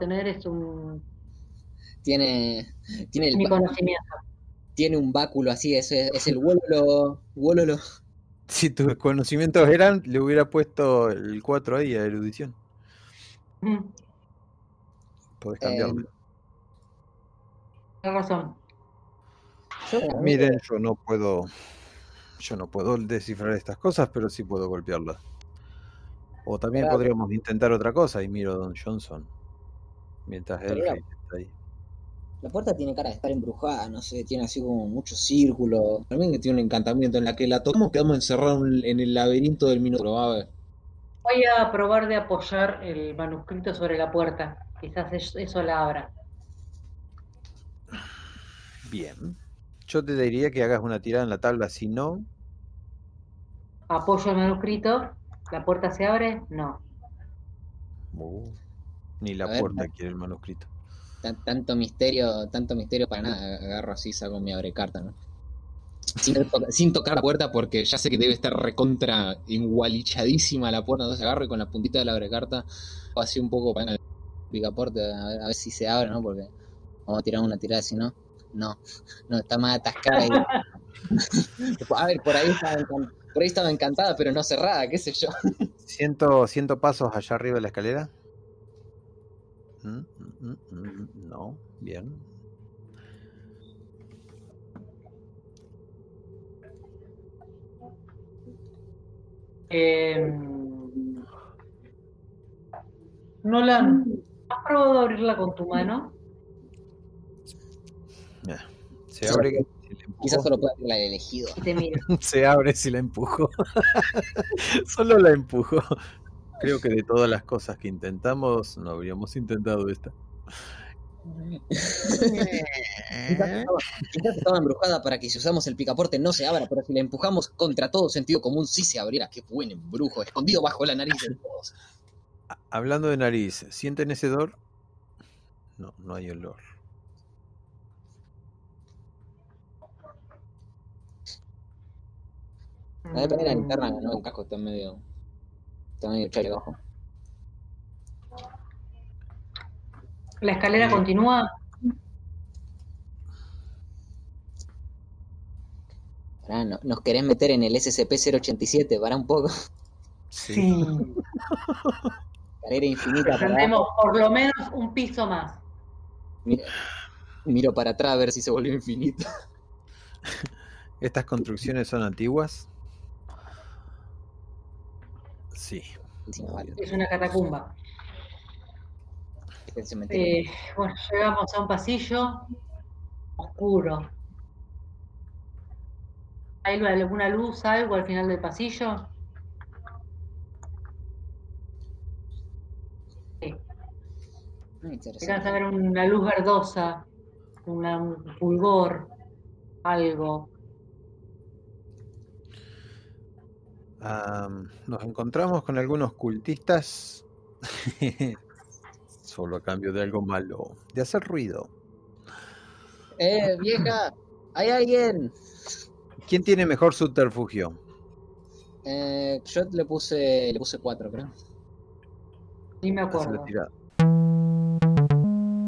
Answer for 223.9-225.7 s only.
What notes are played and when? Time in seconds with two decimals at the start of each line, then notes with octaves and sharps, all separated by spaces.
223.99 E3
224.82 E3
224.97 D3
225.10 D3
225.24 G#3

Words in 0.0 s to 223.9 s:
tener es un, tiene, tiene, el, mi conocimiento. tiene un báculo así, es, es el Wololo, Wololo. Si tus conocimientos eran, le hubiera puesto el 4 ahí a erudición. Mm, Podés Eh, cambiarlo. Tienes razón. Yo, Miren, yo no puedo. Yo no puedo descifrar estas cosas, pero sí puedo golpearlas. O también Claro. podríamos intentar otra cosa y miro a Don Johnson. Mientras él está ahí. La puerta tiene cara de estar embrujada, no sé, tiene así como muchos círculos. También que tiene un encantamiento en la que la tocamos quedamos encerrados en el laberinto del minuto. A ver. Voy a probar de apoyar el manuscrito sobre la puerta. Quizás es- eso la abra. Bien. Yo te diría que hagas una tirada en la tabla, si no, Apoyo el manuscrito. ¿La puerta se abre? No. uh, ni la A ver, puerta quiere el manuscrito. Tan- tanto misterio, tanto misterio para nada. Agarro así, saco mi abrecarta, ¿no? Sin, to- sin tocar la puerta porque ya sé que debe estar recontra engualichadísima la puerta, entonces agarro y con la puntita de la abrecarta hago así un poco para el picaporte a ver, a ver si se abre, ¿no? Porque vamos a tirar una tirada, si no, no, no, está más atascada. y- a ver, por ahí, estaba por ahí estaba encantada, pero no cerrada, qué sé yo. Ciento, ciento pasos allá arriba de la escalera. Mm, mm, mm, No, bien. Eh, Nolan, ¿has probado a abrirla con tu mano? Se abre si. Quizás solo pueda la del elegido. Te miro. Se abre si la empujo. Solo la empujo. Creo que de todas las cosas que intentamos, no habríamos intentado esta. Quizás estaba, quizás estaba embrujada para que si usamos el picaporte no se abra, pero si la empujamos contra todo sentido común sí se abriera. Qué buen embrujo, escondido bajo la nariz de todos. Hablando de nariz, ¿sienten ese hedor? No, no hay olor. No depende de la linterna, no, el casco está medio. Está medio chale abajo. La escalera continúa. Pará, no- nos querés meter en el SCP-087, para un poco. Sí. Escalera infinita. abajo. por lo menos un piso más. Miro, miro para atrás a ver si se volvió infinito. ¿Estas construcciones son antiguas? Sí. Sí, no, vale, Es una catacumba. el. Eh, bueno, llegamos a un pasillo oscuro. ¿Hay alguna luz, algo al final del pasillo? Sí. Alcanza a ver una luz verdosa, una- un fulgor, algo. Nos encontramos con algunos cultistas. Solo a cambio de algo malo. De hacer ruido. ¡Eh, vieja! ¡Hay alguien! ¿Quién tiene mejor subterfugio? Eh, yo le puse, le puse cuatro, creo. Ni me Hace la acuerdo. tirada,